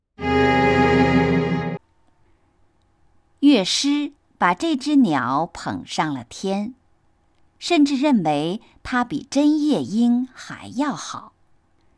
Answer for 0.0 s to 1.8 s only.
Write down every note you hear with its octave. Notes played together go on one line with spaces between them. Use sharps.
E2 C3 F#3 G#4 A#4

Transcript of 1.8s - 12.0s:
乐师把这只鸟捧上了天，甚至认为它比真夜莺还要好。